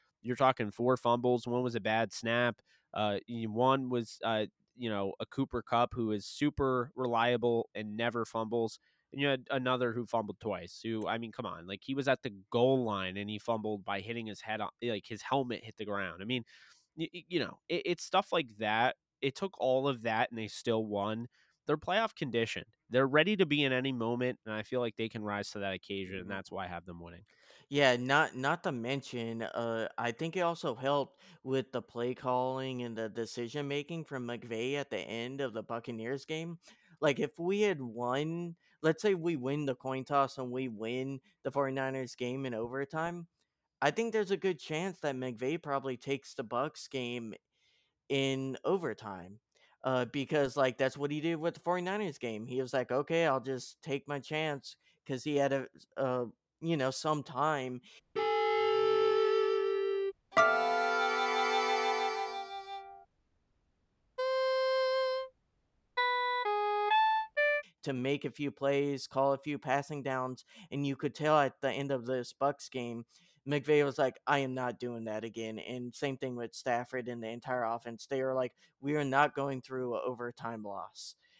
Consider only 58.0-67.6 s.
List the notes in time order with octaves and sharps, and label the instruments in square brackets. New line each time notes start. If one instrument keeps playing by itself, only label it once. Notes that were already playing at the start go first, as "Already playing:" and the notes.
[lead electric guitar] G4 G#5 [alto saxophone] A4
[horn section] B3 A4 B5 [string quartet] G4 [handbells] E5 D6 B6 [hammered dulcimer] F5
[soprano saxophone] C5
B4
G#4
A5
D5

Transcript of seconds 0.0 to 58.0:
you're talking four fumbles. One was a bad snap. Uh, one was, uh, you know, a Cooper Kupp who is super reliable and never fumbles. And you had another who fumbled twice. Who, I mean, come on, like he was at the goal line and he fumbled by hitting his head on, like his helmet hit the ground. I mean, you, you know, it, it's stuff like that. It took all of that and they still won. They're playoff conditioned. They're ready to be in any moment, and I feel like they can rise to that occasion, and mm-hmm. that's why I have them winning. Yeah, not not to mention, uh, I think it also helped with the play calling and the decision making from McVay at the end of the Buccaneers game. Like if we had won, let's say we win the coin toss and we win the 49ers game in overtime, I think there's a good chance that McVay probably takes the Bucks game in overtime. Uh, because like that's what he did with the 49ers game. He was like, okay, I'll just take my chance because he had a, a you know some time